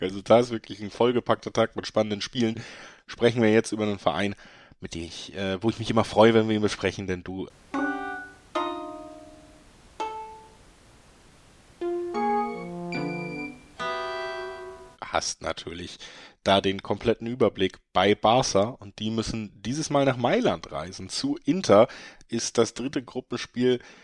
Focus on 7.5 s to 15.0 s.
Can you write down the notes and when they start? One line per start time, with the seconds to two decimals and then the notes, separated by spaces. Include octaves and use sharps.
7.74 C#4 D4 G4 F#5
8.55 D4 D#4 F4 D#5
10.00 A4
11.81 F4
12.14 A#3 G#4 C#6 C#7
12.53 F3
12.92 D3 B3 D7
13.79 B3 F#4 G4 E5